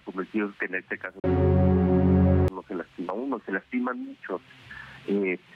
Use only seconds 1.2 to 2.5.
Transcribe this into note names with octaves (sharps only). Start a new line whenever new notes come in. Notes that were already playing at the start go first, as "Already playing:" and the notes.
F2 C#3 F#3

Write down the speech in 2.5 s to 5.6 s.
no se lastima uno, se lastiman muchos. Eh,